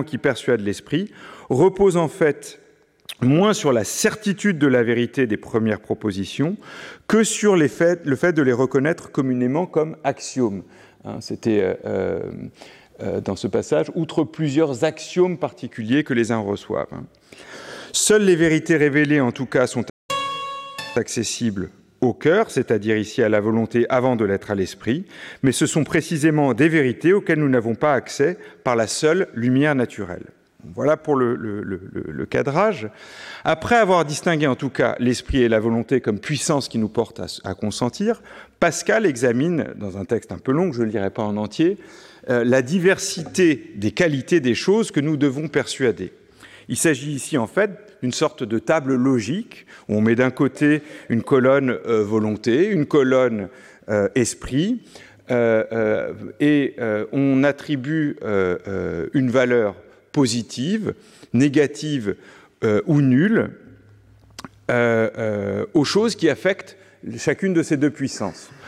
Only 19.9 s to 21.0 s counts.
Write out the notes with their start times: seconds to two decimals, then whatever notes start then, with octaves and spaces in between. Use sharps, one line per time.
20.10 C#5
20.78 A5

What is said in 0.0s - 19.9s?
qui persuade l'esprit repose en fait moins sur la certitude de la vérité des premières propositions que sur le fait de les reconnaître communément comme axiomes. Hein, C'était euh, euh, dans ce passage, outre plusieurs axiomes particuliers que les uns reçoivent. Hein. Seules les vérités révélées, en tout cas, sont